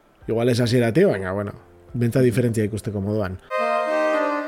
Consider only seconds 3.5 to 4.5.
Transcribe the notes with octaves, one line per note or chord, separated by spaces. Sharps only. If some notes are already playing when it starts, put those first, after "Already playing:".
Already playing: C5 D#5
A#3
D#4 G4
D4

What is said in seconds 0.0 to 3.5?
Igual ez asierati, baina, bueno, benta diferentzia ikusteko moduan.